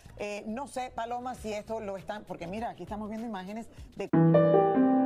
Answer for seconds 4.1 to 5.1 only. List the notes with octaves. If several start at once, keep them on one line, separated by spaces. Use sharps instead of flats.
E3
D5
G4
C4